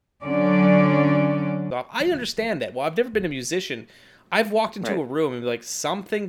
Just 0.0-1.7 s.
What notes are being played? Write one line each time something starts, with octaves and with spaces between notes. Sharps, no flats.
D3 F#3 C#4 D5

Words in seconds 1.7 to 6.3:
off i understand that well i've never been a musician i've walked into Right. a room and be like something